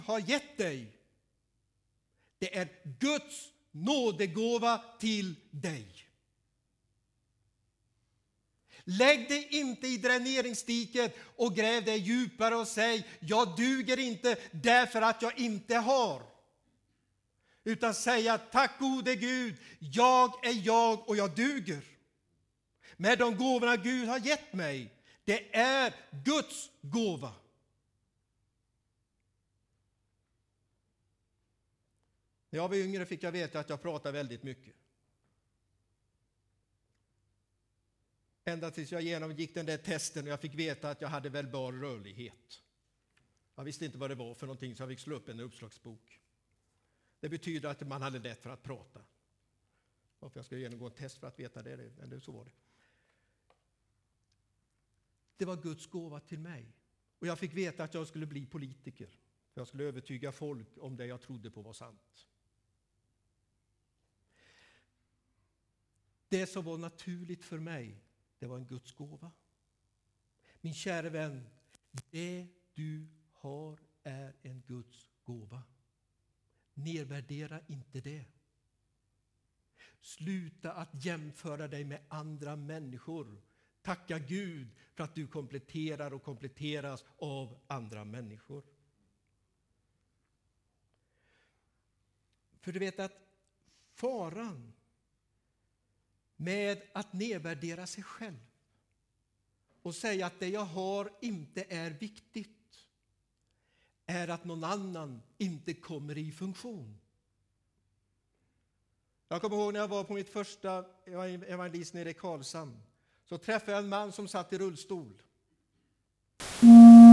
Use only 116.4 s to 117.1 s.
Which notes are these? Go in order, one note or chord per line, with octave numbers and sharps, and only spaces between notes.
A#3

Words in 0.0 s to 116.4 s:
har gett dig. Det är Guds nådegåva till dig. Lägg dig inte i dräneringsdiket och gräv dig djupare och säg jag duger inte därför att jag inte har utan säga tack gode Gud, jag är jag och jag duger. med de gåvorna Gud har gett mig. Det är Guds gåva. När jag var yngre fick jag veta att jag pratade väldigt mycket. Ända tills jag genomgick den där testen och jag fick veta att jag hade verbal rörlighet. Jag visste inte vad det var för någonting så jag fick slå upp en uppslagsbok. Det betyder att man hade lätt för att prata. Varför jag skulle genomgå en test för att veta det, men så var det. Det var Guds gåva till mig. Och jag fick veta att jag skulle bli politiker. För jag skulle övertyga folk om det jag trodde på var sant. Det som var naturligt för mig, det var en Guds gåva. Min kära vän, det du har är en Guds gåva. Nedvärdera inte det. Sluta att jämföra dig med andra människor. Tacka Gud för att du kompletterar och kompletteras av andra människor. För du vet att faran med att nedvärdera sig själv och säga att det jag har inte är viktigt är att någon annan inte kommer i funktion. Jag kommer ihåg när jag var på mitt första evangelist nere i Karlshamn. Så träffade jag en man som satt i rullstol.